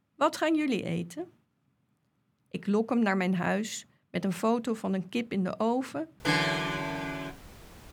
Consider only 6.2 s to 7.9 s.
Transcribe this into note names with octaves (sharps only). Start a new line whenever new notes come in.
F#2 D3 E3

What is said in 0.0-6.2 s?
wat gaan jullie eten? Ik lok hem naar mijn huis met een foto van een kip in de oven